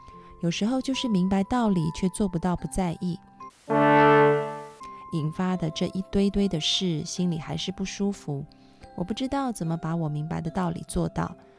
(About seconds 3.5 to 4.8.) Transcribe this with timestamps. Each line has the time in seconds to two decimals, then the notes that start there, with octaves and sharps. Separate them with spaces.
3.69 D3 A3 D4 A4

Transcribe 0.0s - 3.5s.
有时候就是明白道理却做不到，不在意，